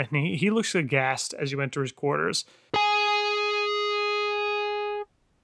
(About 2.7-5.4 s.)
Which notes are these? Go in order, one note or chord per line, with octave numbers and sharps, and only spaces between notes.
G#4 G#5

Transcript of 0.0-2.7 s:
and he, he looks aghast as you enter his quarters.